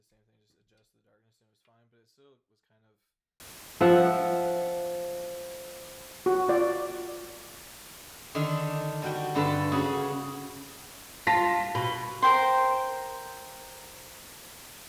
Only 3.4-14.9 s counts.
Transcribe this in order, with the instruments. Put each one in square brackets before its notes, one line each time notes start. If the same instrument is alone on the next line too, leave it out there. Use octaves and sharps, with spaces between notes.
[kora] F3 E5 F#5
[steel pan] F#4
F4 D5
[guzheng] D3 D#3 D4
G3 F#4 G5
G2 D3 A4 B4 A5
C#3 F#4 G#4
[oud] F4 [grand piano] A5 A#6 B6
[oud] B2 [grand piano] B5
[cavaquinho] A#4 C5 G5 C6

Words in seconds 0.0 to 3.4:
the same thing, just adjust the darkness, and it was fine. But it still was kind of